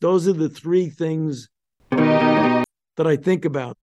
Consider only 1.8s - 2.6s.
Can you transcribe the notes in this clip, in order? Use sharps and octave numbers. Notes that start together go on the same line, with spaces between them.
C3
B2 D#3 D#4 G4 D#5
B2 D#3
A2
B2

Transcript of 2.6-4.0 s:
that I think about.